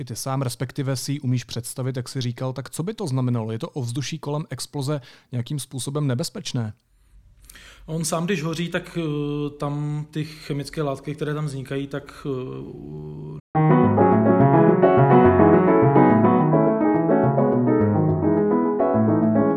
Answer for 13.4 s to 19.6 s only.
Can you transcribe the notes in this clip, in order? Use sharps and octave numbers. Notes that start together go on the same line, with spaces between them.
D#3
F#3 B3 F#4
G#2
F#3 C#4 G#4
A2
F#3 C#4
C#3
E3 G#3
F#3
C#4 F#4 C#5 E5
C#3
F#3 B3 F#4
F#2
E3 G#3 D#4 F#4
F#3
C#4 E4 A4
C#3
F#3 B3 D#4 G#4
A2
F#3 B3 F#4
D#3
A3 C#4 E4
A3
D#4 G#4
E3
A3 C#4 F#4
C#3
G#3 B3 F#4 C#5
B2
G#3 D#4 A4
G#2
D#3 F#3
F#2
E3 G#3 D#4
G#3
B3 E4
G#3
C#4 F#4 B4 E5
A2
E3 A3 D#4
A2
E3 G#3 C#4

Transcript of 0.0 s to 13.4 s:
i ty sám, respektive si ji umíš představit, jak si říkal, tak co by to znamenalo? Je to ovzduší kolem exploze nějakým způsobem nebezpečné? On sám, když hoří, tak uh, tam ty chemické látky, které tam vznikají, tak uh,